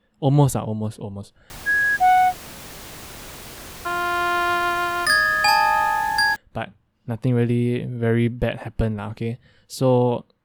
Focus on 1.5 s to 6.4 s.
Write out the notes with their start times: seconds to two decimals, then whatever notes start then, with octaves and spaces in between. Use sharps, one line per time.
1.66 G#6
2.00 F#5
3.86 F4
5.07 D#5 G#6 A6
5.44 G#5 A5
6.18 G#6